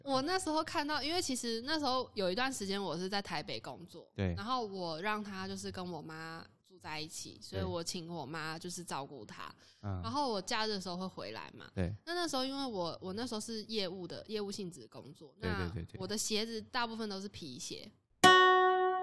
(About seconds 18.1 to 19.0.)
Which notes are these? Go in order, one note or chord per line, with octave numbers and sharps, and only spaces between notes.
F#4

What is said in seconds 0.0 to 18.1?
我那时候看到，因为其实那时候有一段时间我是在台北工作，对然后我让他就是跟我妈住在一起，所以我请我妈就是照顾他。嗯然，后我假日的时候会回来嘛。对，那那时候因为我我那时候是业务的业务性质的工作，对那我的鞋子大部分都是皮鞋，